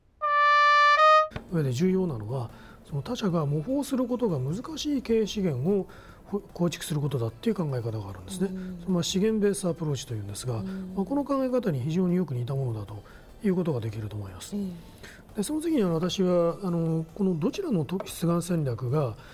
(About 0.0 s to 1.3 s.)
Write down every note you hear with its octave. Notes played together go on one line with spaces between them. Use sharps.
D5
D#5